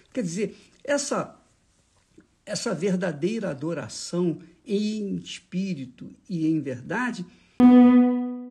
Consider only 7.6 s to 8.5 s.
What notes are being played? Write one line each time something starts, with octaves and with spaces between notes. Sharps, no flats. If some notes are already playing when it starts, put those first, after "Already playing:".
Already playing: B3